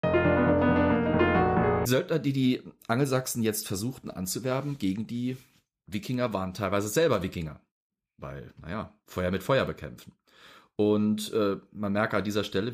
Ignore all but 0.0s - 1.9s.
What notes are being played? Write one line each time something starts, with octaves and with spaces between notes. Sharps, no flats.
F1 D#5
F4
F1 D4
B3
F1 D4
B3
F1
D4
F1 A#3
D#4
F1
F4
A#1 F#4
A#1
G#4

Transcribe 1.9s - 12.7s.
Söldner, die die Angelsachsen jetzt versuchten anzuwerben gegen die Wikinger, waren teilweise selber Wikinger. Weil, naja, Feuer mit Feuer bekämpfen. Und äh, man merkt an dieser Stelle,